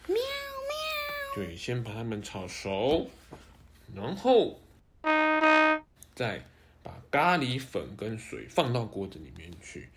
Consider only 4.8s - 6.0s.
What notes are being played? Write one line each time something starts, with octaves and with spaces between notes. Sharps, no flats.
D#4
D#4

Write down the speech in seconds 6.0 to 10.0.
再把咖喱粉跟水放到锅子里面去。